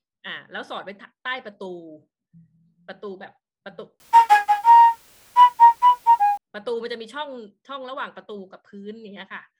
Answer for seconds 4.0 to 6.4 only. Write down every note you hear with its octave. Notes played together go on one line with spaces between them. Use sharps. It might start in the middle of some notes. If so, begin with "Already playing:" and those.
A#5
G#5
G#5
A#5
B5
A#5
B5
A#5
G#5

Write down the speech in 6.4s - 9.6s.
ประตูมันจะมีช่องช่องระหว่างประตูกับพื้นอย่างเงี้ยค่ะ